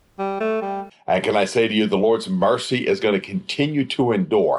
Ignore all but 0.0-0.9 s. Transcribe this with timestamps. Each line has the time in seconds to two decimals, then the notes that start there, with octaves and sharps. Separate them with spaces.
0.19 G3
0.40 A3
0.62 G3